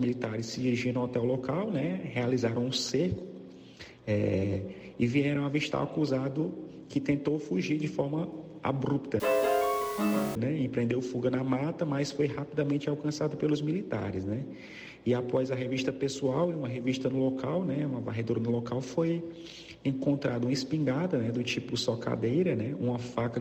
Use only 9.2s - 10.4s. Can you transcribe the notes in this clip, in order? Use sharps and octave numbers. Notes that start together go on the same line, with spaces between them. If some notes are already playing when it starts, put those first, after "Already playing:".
D4 G#4 A4 B4 C5 E5
G#4 A4 C5 F5
C#6
B4
G#3 D4 D#4 E5
C#3 F#3 C#4